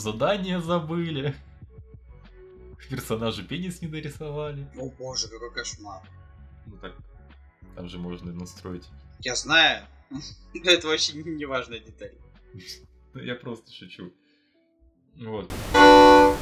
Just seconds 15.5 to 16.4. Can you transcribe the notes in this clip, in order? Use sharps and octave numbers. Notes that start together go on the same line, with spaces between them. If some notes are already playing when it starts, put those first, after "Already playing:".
D4 F#4 B4